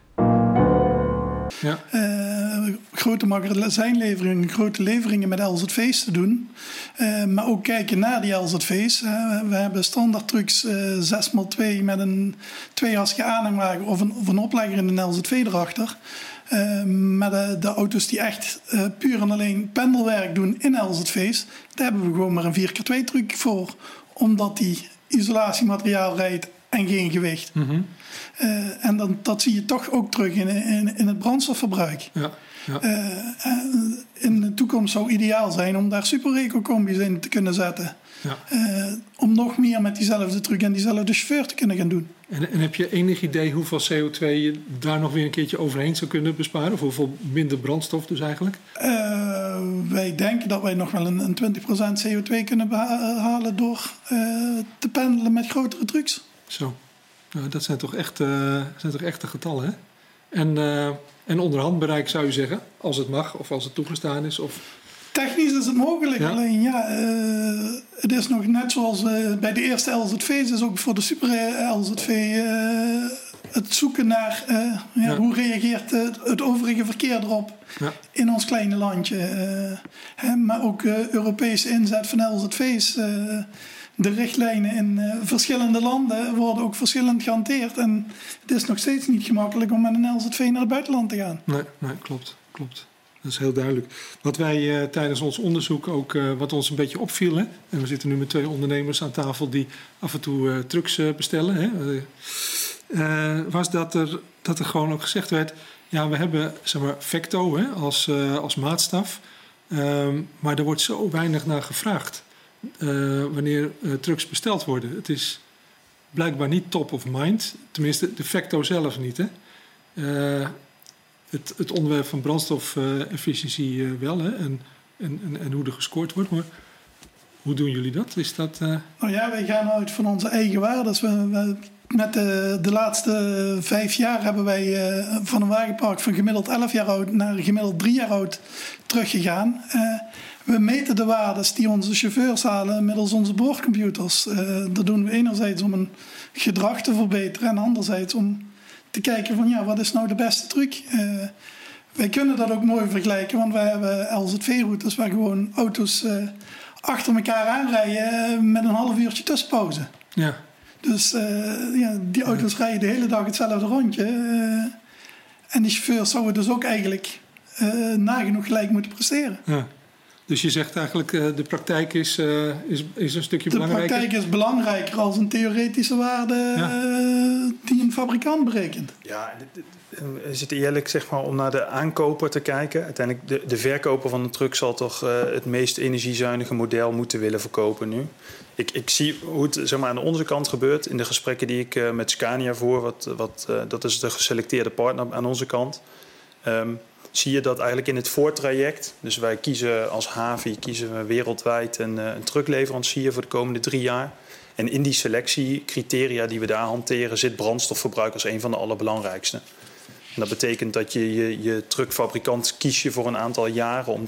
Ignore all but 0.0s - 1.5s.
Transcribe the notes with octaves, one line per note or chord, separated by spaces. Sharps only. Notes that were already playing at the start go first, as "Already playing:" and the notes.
B1 A#2 A#3
D2 D3 F#3 B3 F#5